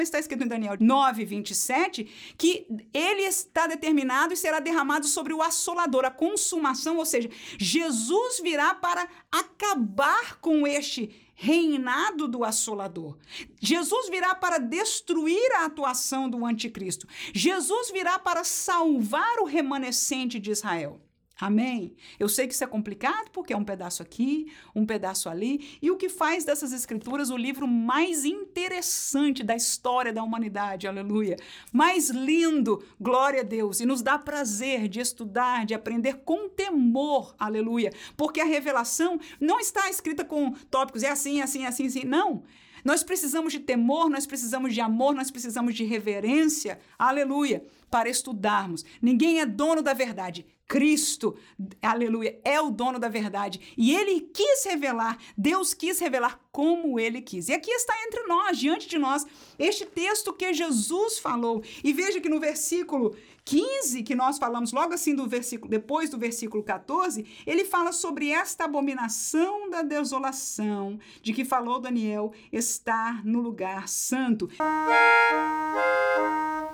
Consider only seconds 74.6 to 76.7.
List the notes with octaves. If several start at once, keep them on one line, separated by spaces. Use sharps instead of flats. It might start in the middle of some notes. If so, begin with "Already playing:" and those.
Already playing: D#4
A#4 F5 G#5
D#4
G#4 C5 F5
D#4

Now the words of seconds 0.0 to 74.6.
está escrito em Daniel 9, 27, que ele está determinado e será derramado sobre o assolador, a consumação, ou seja, Jesus virá para acabar com este reinado do assolador. Jesus virá para destruir a atuação do anticristo. Jesus virá para salvar o remanescente de Israel. Amém? Eu sei que isso é complicado porque é um pedaço aqui, um pedaço ali, e o que faz dessas escrituras o livro mais interessante da história da humanidade, aleluia. Mais lindo, glória a Deus, e nos dá prazer de estudar, de aprender com temor, aleluia, porque a revelação não está escrita com tópicos, é assim, assim, assim, assim, não. Nós precisamos de temor, nós precisamos de amor, nós precisamos de reverência, aleluia, para estudarmos. Ninguém é dono da verdade. Cristo, aleluia, é o dono da verdade. E ele quis revelar, Deus quis revelar como ele quis. E aqui está entre nós, diante de nós, este texto que Jesus falou. E veja que no versículo 15, que nós falamos logo assim do versículo, depois do versículo 14, ele fala sobre esta abominação da desolação, de que falou Daniel, estar no lugar santo.